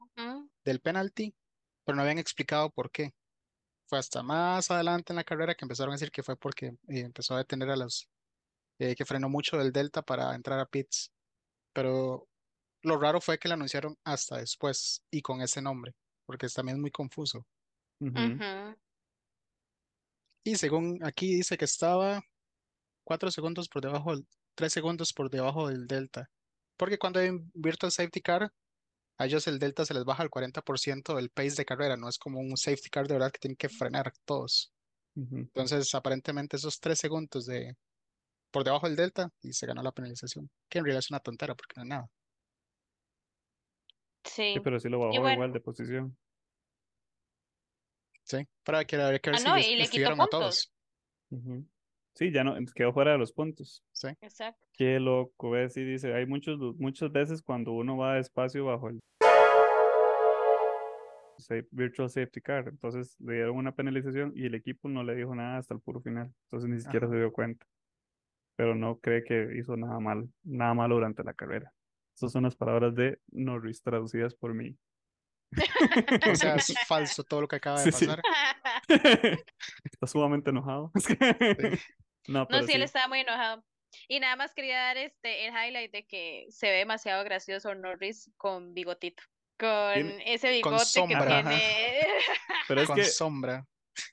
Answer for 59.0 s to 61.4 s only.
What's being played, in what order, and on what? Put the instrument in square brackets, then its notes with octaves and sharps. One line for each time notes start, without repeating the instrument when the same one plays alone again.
[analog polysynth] A4 B4 C#5 D#5 F5 G#5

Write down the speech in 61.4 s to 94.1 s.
safe- Virtual Safety Car, entonces le dieron una penalización y el equipo no le dijo nada hasta el puro final, entonces ni siquiera Ajá. se dio cuenta, pero no cree que hizo nada mal, nada malo durante la carrera. Esas son las palabras de Norris traducidas por mí. O sea, es falso todo lo que acaba Sí, de sí. pasar. Está sumamente enojado. Sí. No, No, pero sí, él sí. estaba muy enojado. Y nada más quería dar este el highlight de que se ve demasiado gracioso Norris con bigotito. Con Tiene- ese Con bigote que sombra, ajá. tiene. Pero es Con que sombra.